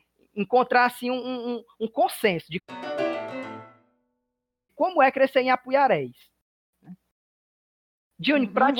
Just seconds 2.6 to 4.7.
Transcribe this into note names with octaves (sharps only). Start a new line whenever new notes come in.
F#3 B3
D3 D4 F#4
F#3 B3 E4 G4
A2
F#3 C4
A2